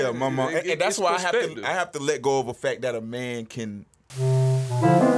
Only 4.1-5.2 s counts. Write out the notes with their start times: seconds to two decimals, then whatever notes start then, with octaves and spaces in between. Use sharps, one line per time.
4.12 C3
4.69 B2
4.82 D3 F3 E4
5.00 E3 G#3 B3 C4